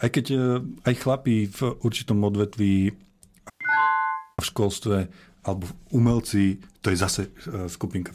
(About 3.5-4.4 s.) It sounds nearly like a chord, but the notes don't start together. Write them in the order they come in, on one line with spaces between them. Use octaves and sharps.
C7 F#6 A5 G#6 C6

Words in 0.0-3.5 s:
Aj keď e, aj chlapí v určitom odvetví a